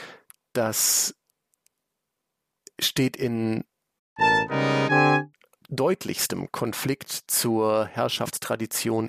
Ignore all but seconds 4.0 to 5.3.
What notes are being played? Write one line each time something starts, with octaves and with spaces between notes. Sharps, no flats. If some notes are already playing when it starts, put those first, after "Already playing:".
A1 B2 A#4 A5
C#3 G3 G#3 B3 D#4 A#4
D3 C4 G4 G#5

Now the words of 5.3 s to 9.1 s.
deutlichstem Konflikt zur Herrschaftstradition